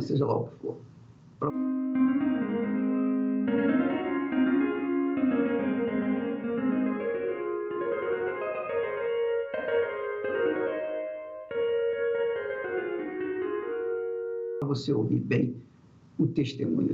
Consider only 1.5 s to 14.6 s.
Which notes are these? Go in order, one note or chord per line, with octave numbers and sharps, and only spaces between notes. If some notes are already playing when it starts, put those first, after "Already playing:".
Already playing: C4 D#4
C4
C#4
C4 D#4
A#3
G#3
A#3
G#3 C4
A#3 C#4
A#3 C#4
C4 D#4
C#4 F4
D#4 F#4
C#4 F4
C4 D#4
C#4 F4
F4 G#4
C#4 F4
C4 D#4
A#3 C#4
A#3 C#4
G#3 C4
A#3
G#3 C4
G#3 C4
A#3 C#4
A#3
G#3 C4
C4 D#4
G#4 C5
A#4 C#5
F#4 A#4
F4 G#4
F4 G#4
A#4 C#5
G#4 C5
F#4 A#4
F#4 A#4
G#4 C5
C5 D#5
C5 D#5
A#4 C#5
G#4 C5
A#4 C#5
C5 D#5
A#4 C#5
G#4 C5
G#4 C5
F#4 A#4
D#4 F#4
A#4 C#5
C5 D#5
A#4 C#5
A#4 C#5
A#4 C#5
G#4 C5
G#4 C5
F#4 A#4
F4 G#4
D#4 F#4
D#4 F#4
F4 G#4
F#4 A#4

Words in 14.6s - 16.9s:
você ouvir bem o testemunho